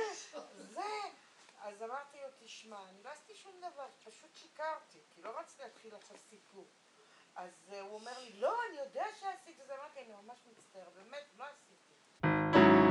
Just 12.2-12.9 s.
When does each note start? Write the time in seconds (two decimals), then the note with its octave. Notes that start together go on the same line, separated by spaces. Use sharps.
12.23 G#1
12.53 G#2 F#3 C#4 E4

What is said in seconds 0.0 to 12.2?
זה. אז אמרתי לו, תשמע, אני לא עשיתי שום דבר, פשוט שיקרתי, כי לא רציתי להתחיל עכשיו סיפור. אז אה, הוא אומר לי, לא, אני יודע שעשיתי, אז אמרתי, אני ממש מצטער, באמת, לא עשיתי.